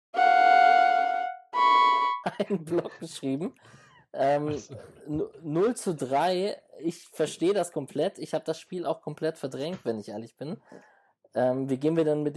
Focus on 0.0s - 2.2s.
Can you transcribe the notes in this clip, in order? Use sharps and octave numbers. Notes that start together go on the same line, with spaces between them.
F5 F#5
B5 C#6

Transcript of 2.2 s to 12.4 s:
keinen Blog geschrieben. Ähm, so. nu- 0 zu 3, ich verstehe das komplett. Ich habe das Spiel auch komplett verdrängt, wenn ich ehrlich bin. Ähm, wie gehen wir denn mit